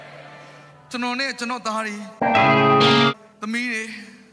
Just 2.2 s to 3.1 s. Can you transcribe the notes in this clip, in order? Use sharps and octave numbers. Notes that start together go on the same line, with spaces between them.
A#3 D4 G5
A2 C#3 G#3 G#4 E5
A#3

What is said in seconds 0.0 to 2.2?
ကျွန်တော်နဲ့ကျွန်တော်သားတွေ